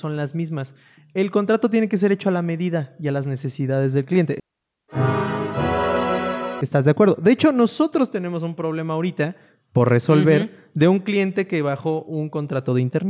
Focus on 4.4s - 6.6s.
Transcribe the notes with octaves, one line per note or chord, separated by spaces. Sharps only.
G#2 C3 D#3 E3 G#3 D#4
E2 F#3 B4 E5